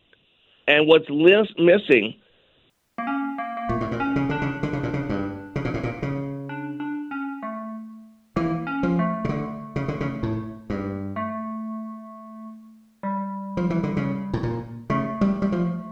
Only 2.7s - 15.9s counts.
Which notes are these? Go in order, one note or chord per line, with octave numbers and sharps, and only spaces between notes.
A#3
C#4
A#3
A#3
A#2 A3
A2
A#2
C#4
C#3
D3 D4
C#3
D3
C#3
A#2
C#3
G2
C#3
A#2
A2
A#2
C#3
D4
D4
C#4
A3
E3 A#3
C#4
F3
A3
C#3
D3
C#3
D3
C#3
A2
G2
A3
G3
F3
E3
D3
C#3
A2
A#2
C#3 A3
G3
G3
F3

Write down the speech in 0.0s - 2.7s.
And what's missing